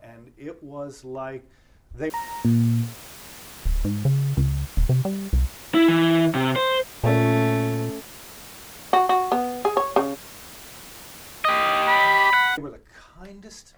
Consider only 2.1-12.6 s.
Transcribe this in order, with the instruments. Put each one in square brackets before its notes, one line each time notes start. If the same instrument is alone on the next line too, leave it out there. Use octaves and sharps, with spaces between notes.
[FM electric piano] A#5
A#2
[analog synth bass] D1
G#2
C#3
C#2
D#1
C3
G3
C2
[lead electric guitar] E4
E3
C3
C5
[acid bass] A#2 [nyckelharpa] A3 C#4
[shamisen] F#4
F#4
B3
G#4
C#5
C#3
[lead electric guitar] G4 D#5
[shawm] B5
[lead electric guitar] F#5